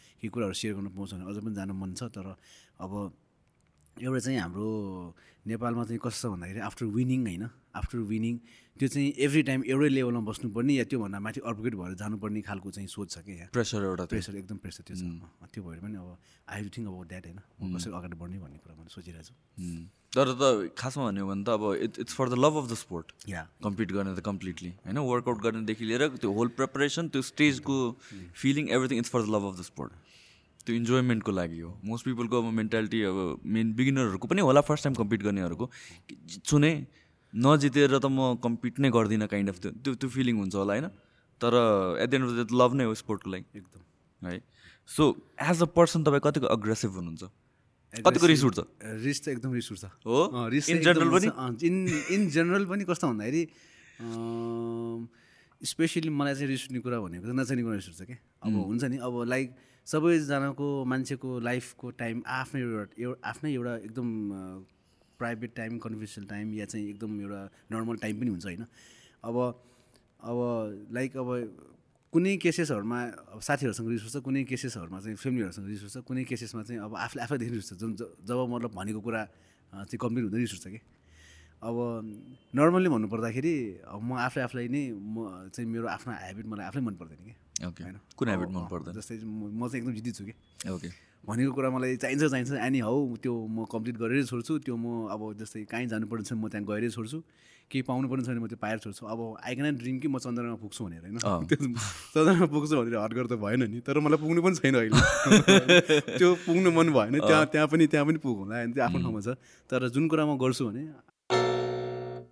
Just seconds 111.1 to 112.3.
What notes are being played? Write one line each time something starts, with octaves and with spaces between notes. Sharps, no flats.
B1 A#3 A4 C6